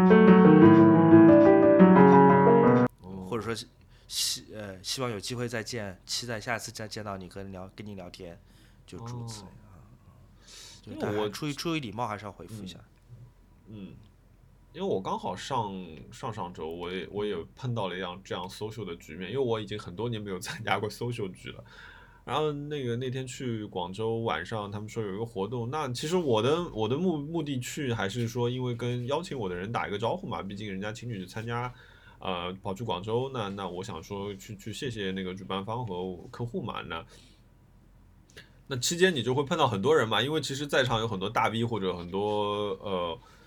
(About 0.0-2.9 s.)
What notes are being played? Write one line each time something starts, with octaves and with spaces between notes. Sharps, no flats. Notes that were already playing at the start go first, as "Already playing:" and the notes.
Already playing: F#3
A3
F#3
D#3
A2
A2
E3
A2
D4
G4
D4
F#3
C#3
C#3
C#3
A#3
B2